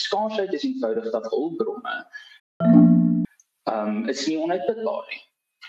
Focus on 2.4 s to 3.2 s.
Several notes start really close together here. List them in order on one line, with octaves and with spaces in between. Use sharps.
F3 A#3 B3 D4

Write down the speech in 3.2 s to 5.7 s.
ehm um, is nie onuitputbaar nie.